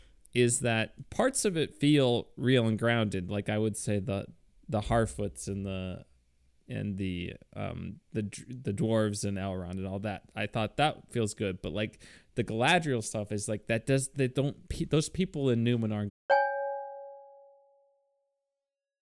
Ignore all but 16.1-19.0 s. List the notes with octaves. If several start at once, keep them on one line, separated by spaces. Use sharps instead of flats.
C#5 G5 G#5